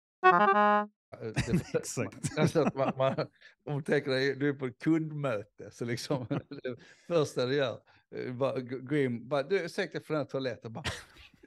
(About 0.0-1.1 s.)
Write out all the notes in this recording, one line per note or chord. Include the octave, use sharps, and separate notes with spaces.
F#4
F3
G#3
G4
G#3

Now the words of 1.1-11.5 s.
eh, Det, Exakt. Man, alltså att man, man, om du tänker dig, du är på ett kundmöte, så liksom det första du gör, eh, bara gå in, bara, du ursäkta för den här toaletten, bara,